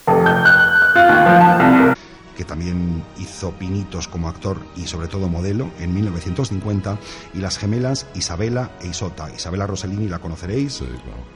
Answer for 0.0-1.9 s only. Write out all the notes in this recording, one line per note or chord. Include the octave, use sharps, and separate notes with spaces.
F1
G6
F#6
F#6
F4
D#2
F3
A5
C2
A#4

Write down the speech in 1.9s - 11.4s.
que también hizo pinitos como actor y sobre todo modelo en 1950, y las gemelas Isabela e Isota. Isabela Rossellini la conoceréis, Sí, claro.